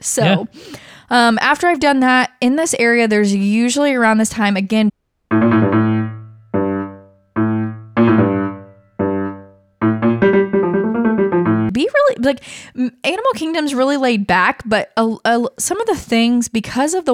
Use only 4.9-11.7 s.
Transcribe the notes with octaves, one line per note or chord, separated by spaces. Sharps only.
A2
A#2
A2
G2
A2
G2
A2
A#2
A2
G2
G2
A2
A#2
G3
G3
G3
F3
G3
A3
A#3
A3
G3
F3
A2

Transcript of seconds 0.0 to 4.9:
So. Um, after I've done that in this area, there's usually around this time again.